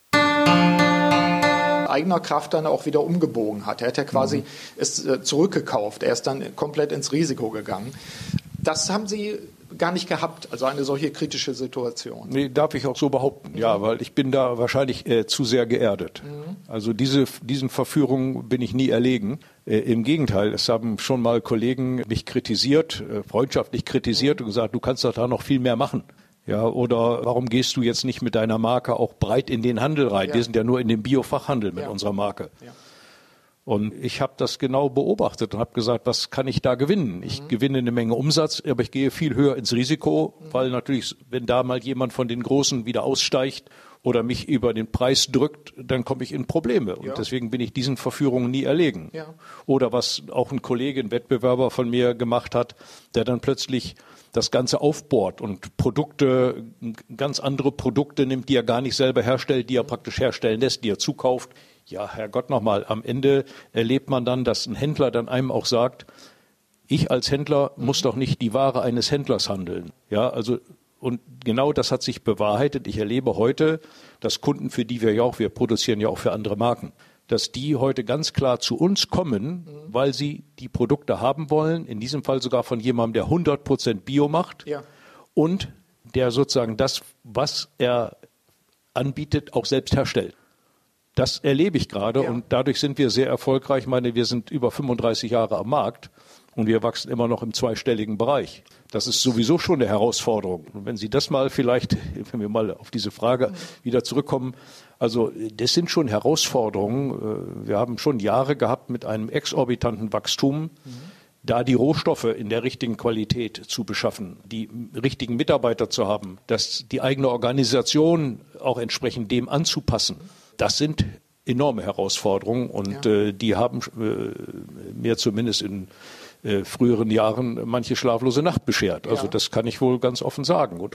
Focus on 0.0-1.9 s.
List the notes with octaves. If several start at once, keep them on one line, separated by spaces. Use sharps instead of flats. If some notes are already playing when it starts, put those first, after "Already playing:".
D4
F3
D4
F3
D4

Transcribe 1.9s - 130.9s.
eigener Kraft dann auch wieder umgebogen hat. Er hat ja quasi mhm. es äh, zurückgekauft. Er ist dann komplett ins Risiko gegangen. Das haben Sie gar nicht gehabt, also eine solche kritische Situation. Nee, darf ich auch so behaupten, mhm. ja, weil ich bin da wahrscheinlich äh, zu sehr geerdet. Mhm. Also diese, diesen Verführungen bin ich nie erlegen. Äh, Im Gegenteil, es haben schon mal Kollegen mich kritisiert, äh, freundschaftlich kritisiert mhm. und gesagt, du kannst doch da noch viel mehr machen. Ja, oder warum gehst du jetzt nicht mit deiner Marke auch breit in den Handel rein? Ja. Wir sind ja nur in dem Biofachhandel mit ja. unserer Marke. Ja. Und ich habe das genau beobachtet und habe gesagt, was kann ich da gewinnen? Ich mhm. gewinne eine Menge Umsatz, aber ich gehe viel höher ins Risiko, mhm. weil natürlich, wenn da mal jemand von den Großen wieder aussteigt oder mich über den Preis drückt, dann komme ich in Probleme. Und ja. deswegen bin ich diesen Verführungen nie erlegen. Ja. Oder was auch ein Kollege, ein Wettbewerber von mir gemacht hat, der dann plötzlich das Ganze aufbohrt und Produkte, ganz andere Produkte nimmt, die er gar nicht selber herstellt, die er praktisch herstellen lässt, die er zukauft. Ja, Herrgott nochmal, am Ende erlebt man dann, dass ein Händler dann einem auch sagt, ich als Händler muss doch nicht die Ware eines Händlers handeln. Ja, also, und genau das hat sich bewahrheitet. Ich erlebe heute, dass Kunden, für die wir ja auch, wir produzieren ja auch für andere Marken, dass die heute ganz klar zu uns kommen, mhm. weil sie die Produkte haben wollen, in diesem Fall sogar von jemandem, der 100 Prozent Bio macht ja. und der sozusagen das, was er anbietet, auch selbst herstellt. Das erlebe ich gerade ja. und dadurch sind wir sehr erfolgreich. Ich meine, wir sind über 35 Jahre am Markt und wir wachsen immer noch im zweistelligen Bereich. Das ist sowieso schon eine Herausforderung. Und wenn Sie das mal vielleicht, wenn wir mal auf diese Frage wieder zurückkommen, also das sind schon Herausforderungen. Äh, wir haben schon Jahre gehabt mit einem exorbitanten Wachstum. Mhm. Da die Rohstoffe in der richtigen Qualität zu beschaffen, die richtigen Mitarbeiter zu haben, dass die eigene Organisation auch entsprechend dem anzupassen, das sind enorme Herausforderungen und ja. äh, die haben äh, mir zumindest in äh, früheren Jahren manche schlaflose Nacht beschert. Also ja. das kann ich wohl ganz offen sagen. Und